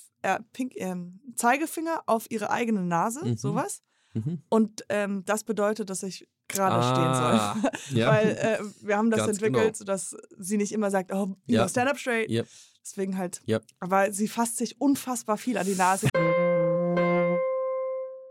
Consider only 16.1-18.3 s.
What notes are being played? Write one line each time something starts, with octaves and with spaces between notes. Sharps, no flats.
E3 C5
F3
E3
F3
C5